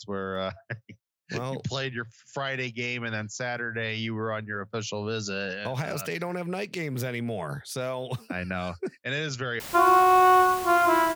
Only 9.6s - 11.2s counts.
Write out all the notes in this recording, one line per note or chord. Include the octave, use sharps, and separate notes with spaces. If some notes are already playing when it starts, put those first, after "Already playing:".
F4
F#4
F4
E4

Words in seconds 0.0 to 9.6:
where uh, well you played your Friday game and then Saturday you were on your official visit. and, Ohio uh, State don't have night games anymore. So I know, and it is very